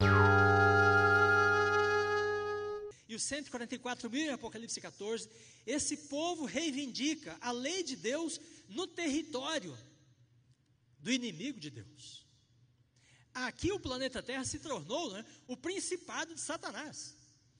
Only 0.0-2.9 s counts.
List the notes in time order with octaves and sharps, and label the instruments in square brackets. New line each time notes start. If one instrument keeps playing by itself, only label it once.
[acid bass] G2 [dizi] G#4 [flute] F6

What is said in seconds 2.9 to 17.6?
e os 144 mil em Apocalipse 14, esse povo reivindica a lei de Deus no território do inimigo de Deus. Aqui o planeta Terra se tornou né, o principado de Satanás.